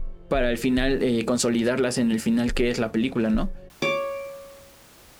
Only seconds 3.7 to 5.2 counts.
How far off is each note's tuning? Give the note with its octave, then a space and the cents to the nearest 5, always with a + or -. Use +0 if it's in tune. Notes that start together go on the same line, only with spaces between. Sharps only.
C#5 +0 D6 +0